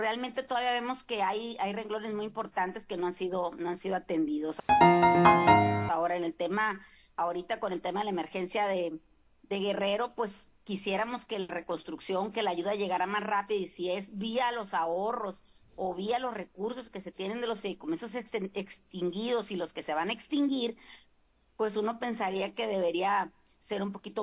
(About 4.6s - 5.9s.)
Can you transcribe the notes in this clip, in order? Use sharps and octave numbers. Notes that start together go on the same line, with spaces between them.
G#5
F3 F5 A#5
F5 A#5
F3
G#5 C6
G#2 F5 A#5